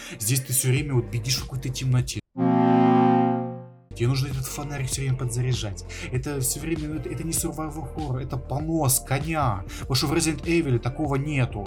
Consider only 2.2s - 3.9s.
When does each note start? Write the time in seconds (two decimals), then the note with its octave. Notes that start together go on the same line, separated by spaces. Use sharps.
2.37 B2 F3 A#3 C4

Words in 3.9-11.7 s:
Тебе нужно этот фонарик все время подзаряжать. Это все время, это, это не survival horror, это понос коня. Потому что в Resident Evil такого нету.